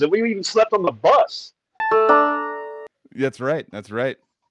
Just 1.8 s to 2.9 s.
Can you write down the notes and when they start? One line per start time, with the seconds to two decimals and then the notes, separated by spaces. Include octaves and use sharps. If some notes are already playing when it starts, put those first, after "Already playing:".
Already playing: A5
1.91 A3
2.09 D4 A#5